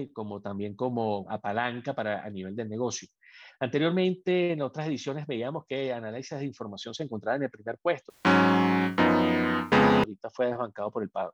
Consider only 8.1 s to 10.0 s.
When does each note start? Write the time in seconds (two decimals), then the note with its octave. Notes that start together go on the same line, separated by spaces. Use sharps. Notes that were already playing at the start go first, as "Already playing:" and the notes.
8.25 G#2 F#3 C#4
8.98 F#2 F3 B3 D#4
9.72 F2 C#3 G#3 B3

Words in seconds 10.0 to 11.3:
ahorita fue desbancado por el